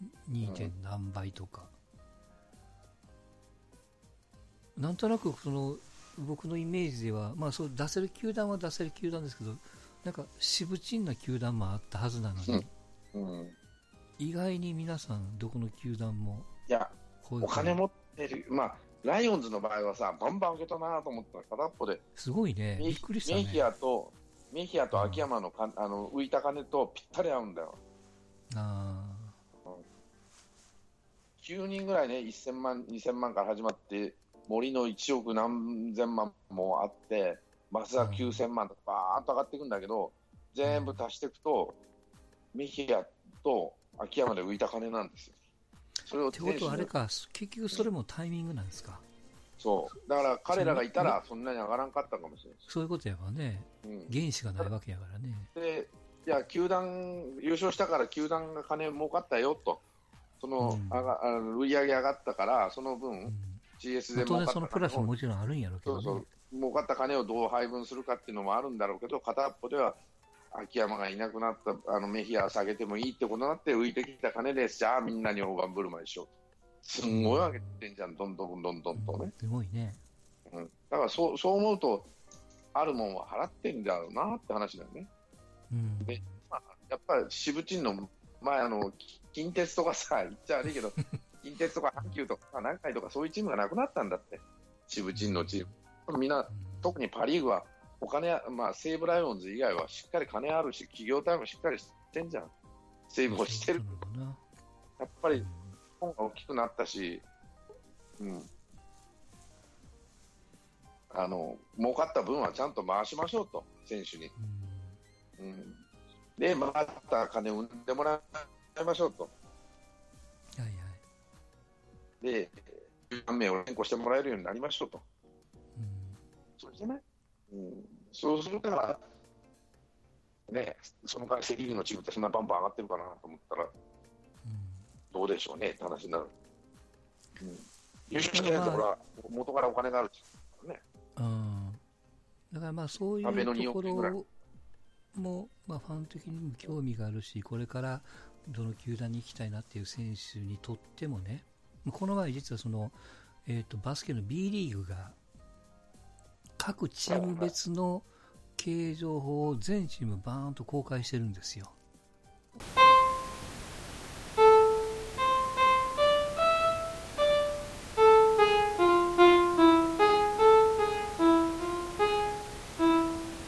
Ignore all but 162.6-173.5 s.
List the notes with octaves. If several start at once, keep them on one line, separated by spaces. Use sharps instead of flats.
C5
A4
C5
C5
D5
E5
D5
A4
G#4
F4
F4
E4
G#4
A4
G#4
E4
F4
G#4
E4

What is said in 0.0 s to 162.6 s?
2. 点何倍とか、なんとなくその僕のイメージでは、まあ、そう出せる球団は出せる球団ですけどなんかしぶちんな球団もあったはずなのに、うん。うん。意外に皆さんどこの球団もいや、お金持ってる、まあ、ライオンズの場合はさ、バンバン上げたなと思ったら、片っぽで、すごいね。びメっくりしたメヒねアと、メヒアと秋山のか、あの浮いた金とぴったり合うんだよ。あ 9人ぐらいね、1000万、2000万から始まって、森の1億何千万もあって、増田9000万とかバーッと上がっていくんだけど、全部足していくと、メヒアと秋山で浮いた金なんですよ。それをーってことはあれか結局それもタイミングなんですか？そう。だから彼らがいたらそんなに上がらんかったかもしれないそういうことやわね。うん、原資がないわけやからね。で、いや、球団、優勝したから球団が金儲かったよと、その、うん。あがあの売り上げ上がったから、そのう分、ん GS で儲かった然そのプラスももちろんあるんやろうけどね。そうそう、儲かった金をどう配分するかっていうのもあるんだろうけど、片っぽでは、秋山がいなくなった、あのメヒア下げてもいいってことになって、浮いてきた金です、じゃあみんなに大盤振る舞いしようと。すんごい上げてんじゃん、どんどんどんどんとね。すごいねうん、だからそうそう思うと、あるもんは払ってんだろうなって話だよね。うんでまあ、やっぱり渋鎮の前あの、き近鉄とかさ、言っちゃ悪いけど、近鉄とか阪急とか南海とかそういうチームがなくなったんだって、渋鎮のチーム。みんな、うん特にパ・リーグはお金あ、まあ、西武ライオンズ以外はしっかり金あるし、企業体もしっかりしてんじゃん。西武もしてるやっぱりうん本が大きくなったし、うん。あの、儲かった分はちゃんと回しましょうと、選手に。うんうん。で、回った金を生んでもらいましょうと。はいはいで、10名を連行してもらえるようになりましょうと。うんそうじゃない、うん、そうするから、ね、その代わりセ・リーグのチームってそんなバンバン上がってるかなと思ったら、うんどうでしょうねって話になる。うん、優勝してないところは元からお金があるチームだからね。うん だからまあそういうとこ2億ぐらろ も、まあ、ファン的にも興味があるし、これからどの球団に行きたいなっていう選手にとってもね、この前実はその、えー、とバスケの B リーグが 各チーム別の経営情報を全チームバーンと公開してるんですよ。